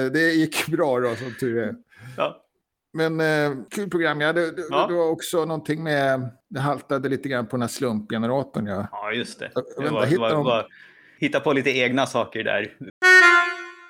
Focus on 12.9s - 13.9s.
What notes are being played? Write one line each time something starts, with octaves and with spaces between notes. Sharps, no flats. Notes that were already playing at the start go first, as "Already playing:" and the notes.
F#4
F4